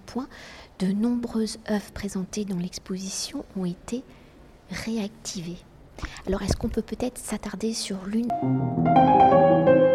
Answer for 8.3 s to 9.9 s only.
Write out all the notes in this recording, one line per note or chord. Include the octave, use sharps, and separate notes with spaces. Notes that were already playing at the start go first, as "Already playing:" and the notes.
Already playing: F5
C3
E1
E2
F5
C4 G5
G#5
G3
G5
E2 C#5
E3
C4 C5